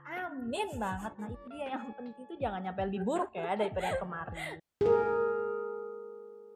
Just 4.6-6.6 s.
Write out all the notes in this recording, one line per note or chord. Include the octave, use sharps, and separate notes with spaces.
G#4
A#4